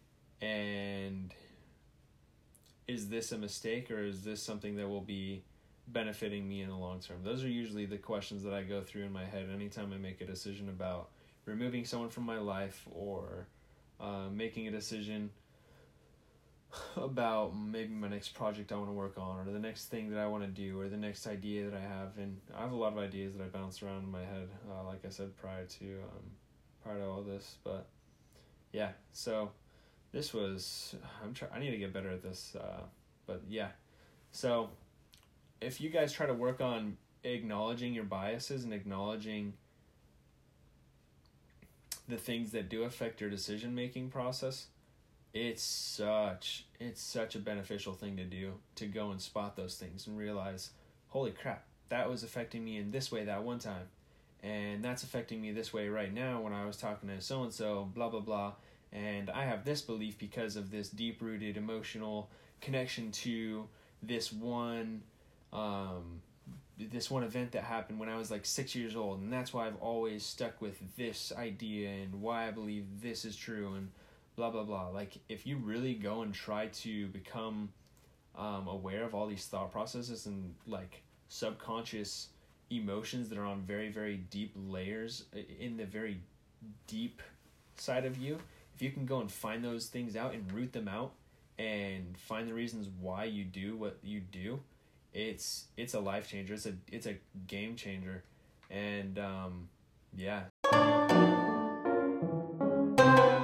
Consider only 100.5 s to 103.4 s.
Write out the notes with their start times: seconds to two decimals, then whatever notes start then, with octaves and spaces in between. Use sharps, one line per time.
100.64 C#5
100.72 A2 D4 D5
101.09 F3 A#3 D4 D#4 F#4 D5
101.48 A3
101.85 C#4 F4 A#4
102.22 E3
102.61 G#3 C#4
102.98 C3 C4 C5
103.17 B3 B4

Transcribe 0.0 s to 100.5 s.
And is this a mistake or is this something that will be benefiting me in the long term? Those are usually the questions that I go through in my head anytime I make a decision about removing someone from my life or uh, making a decision about maybe my next project I want to work on or the next thing that I want to do or the next idea that I have. And I have a lot of ideas that I bounce around in my head uh, like I said prior to um, prior to all this but yeah. So this was I'm try I need to get better at this uh, but yeah. So if you guys try to work on acknowledging your biases and acknowledging the things that do affect your decision making process it's such it's such a beneficial thing to do to go and spot those things and realize holy crap that was affecting me in this way that one time and that's affecting me this way right now when i was talking to so and so blah blah blah and i have this belief because of this deep rooted emotional connection to this one um, this one event that happened when I was like six years old, and that's why I've always stuck with this idea and why I believe this is true and blah blah blah. Like if you really go and try to become um, aware of all these thought processes and like subconscious emotions that are on very very deep layers in the very deep side of you, if you can go and find those things out and root them out and find the reasons why you do what you do it's it's a life changer. It's a it's a game changer, and um, yeah.